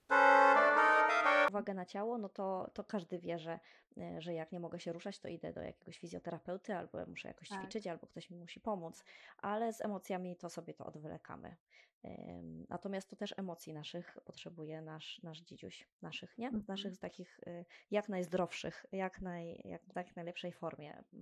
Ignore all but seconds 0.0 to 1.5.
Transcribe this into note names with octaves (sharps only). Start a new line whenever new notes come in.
C#4 A4 B4 C5
A3 D4 D5
D#4 A4 A#4
E5 F5 D#6
D4 A#4 C#5 G5